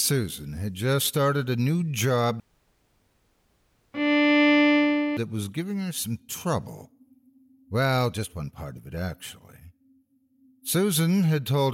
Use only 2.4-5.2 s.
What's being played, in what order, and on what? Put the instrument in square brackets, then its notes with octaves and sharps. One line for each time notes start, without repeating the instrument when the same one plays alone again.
[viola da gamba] D4